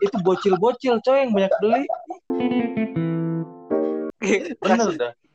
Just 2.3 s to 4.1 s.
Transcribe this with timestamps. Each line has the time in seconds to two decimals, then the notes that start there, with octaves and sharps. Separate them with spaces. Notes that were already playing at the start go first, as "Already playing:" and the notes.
Already playing: C4 F4 A4
2.40 B3
2.51 B3
2.59 A#3
2.77 A3
2.96 E3
3.70 A#3 D#4 G4 A#4 C#5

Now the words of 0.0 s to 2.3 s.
Itu bocil-bocil coy yang banyak beli.